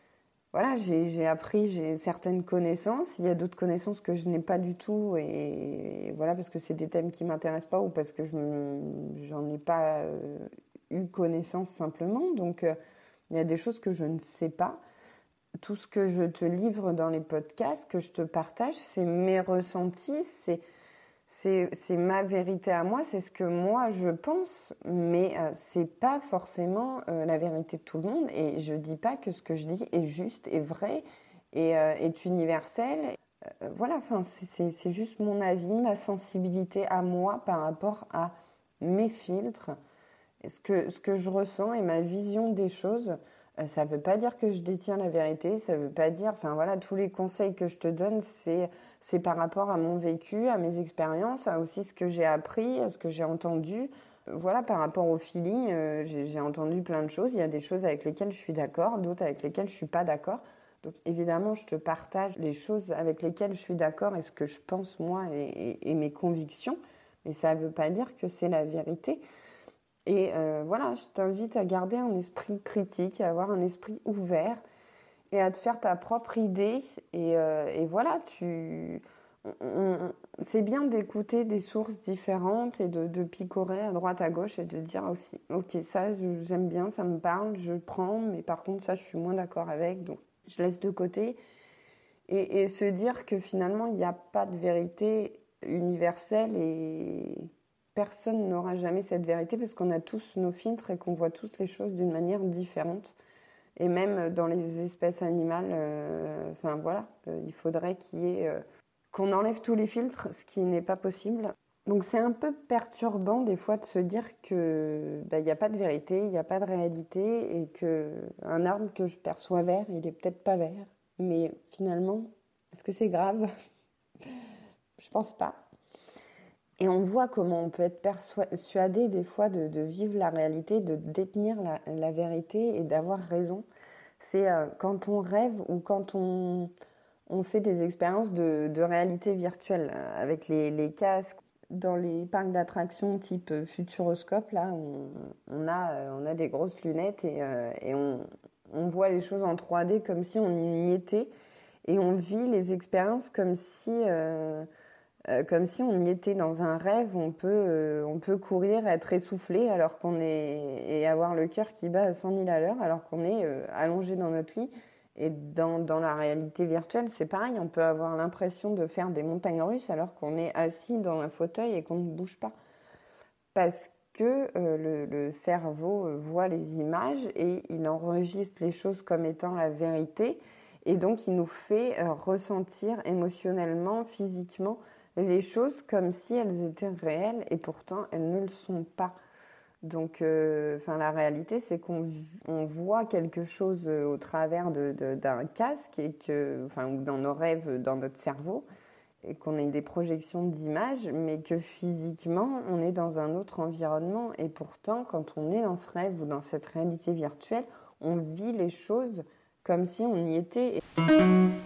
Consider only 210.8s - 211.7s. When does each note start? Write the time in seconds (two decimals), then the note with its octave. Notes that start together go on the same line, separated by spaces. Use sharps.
210.98 E3
211.08 D#4
211.19 F#3